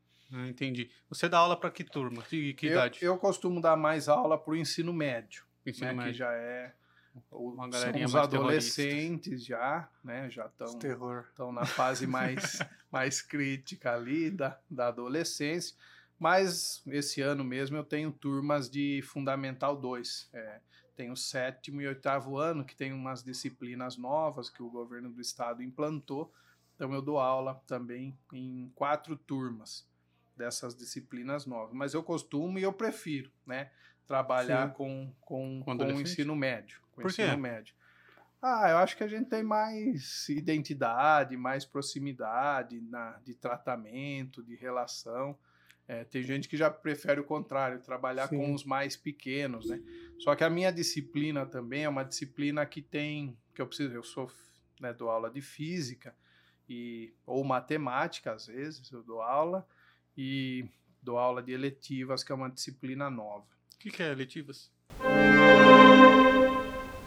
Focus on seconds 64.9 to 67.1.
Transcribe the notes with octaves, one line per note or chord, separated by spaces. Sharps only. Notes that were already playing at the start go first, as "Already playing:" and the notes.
D3 G#3 C4 D4 C5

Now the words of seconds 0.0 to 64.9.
Ah, entendi. Você dá aula para que turma? Que, que eu, idade? eu costumo dar mais aula para o ensino médio, Ensino né, médio. que já é Uma são galerinha os mais adolescentes já, né, já estão terror. estão na fase mais, mais crítica ali da, da adolescência. Mas esse ano mesmo eu tenho turmas de Fundamental 2. É, tem o sétimo e oitavo ano, que tem umas disciplinas novas que o governo do estado implantou. Então eu dou aula também em quatro turmas dessas disciplinas novas. Mas eu costumo e eu prefiro, né? Trabalhar Sim. com, com, Com com o ensino médio. Com Por quê? ensino médio. Ah, eu acho que a gente tem mais identidade, mais proximidade na, de tratamento, de relação. É, tem gente que já prefere o contrário, trabalhar Sim. com os mais pequenos, né? Só que a minha disciplina também é uma disciplina que tem, que eu preciso, eu sou, né, dou aula de física e ou matemática às vezes eu dou aula e dou aula de eletivas, que é uma disciplina nova. O que, que é letivas?